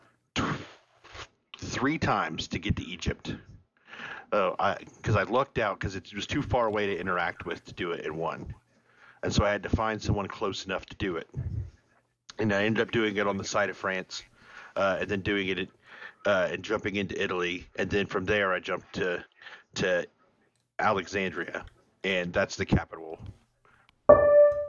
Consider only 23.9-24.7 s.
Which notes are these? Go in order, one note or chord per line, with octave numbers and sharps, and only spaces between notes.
D5